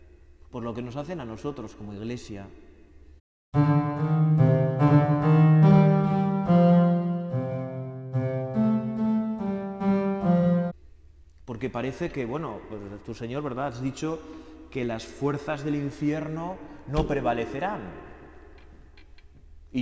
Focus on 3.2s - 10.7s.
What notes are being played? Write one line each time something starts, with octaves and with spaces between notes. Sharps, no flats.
D3
D#3
C3
D3
D#3
G3
G3
F3
C3
C3
A3
A3
G3
G3
F3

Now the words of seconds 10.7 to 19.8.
Porque parece que, bueno, pues tu Señor, ¿verdad? Has dicho que las fuerzas del infierno no prevalecerán. Y